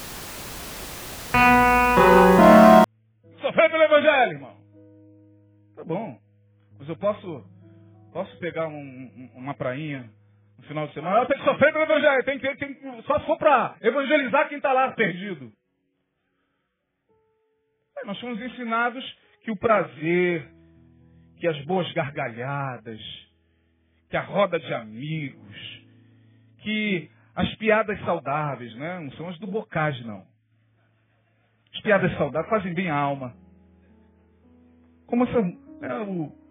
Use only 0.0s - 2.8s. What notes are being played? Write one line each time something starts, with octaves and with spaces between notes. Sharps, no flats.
A#1 B3
F#3 G4 G#4 B4
A3 D#4 F4 F#4 E5